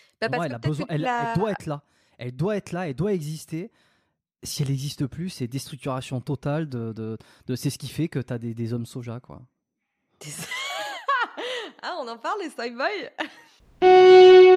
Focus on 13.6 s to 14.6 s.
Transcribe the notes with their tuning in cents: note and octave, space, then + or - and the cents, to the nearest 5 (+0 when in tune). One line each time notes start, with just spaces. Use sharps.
F#4 +0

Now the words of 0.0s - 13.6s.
Bah, moi, elle que a peut-être besoin, que elle, la- elle doit être là. Elle doit être là, elle doit exister. Si elle n'existe plus, c'est déstructuration totale de, de, de c'est ce qui fait que t'as des, des hommes soja, quoi. ah, on en parle les soy boys.